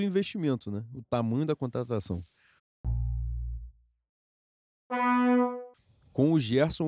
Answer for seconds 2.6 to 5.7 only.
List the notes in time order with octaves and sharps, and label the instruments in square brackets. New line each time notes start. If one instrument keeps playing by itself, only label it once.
[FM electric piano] A#1
[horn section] B3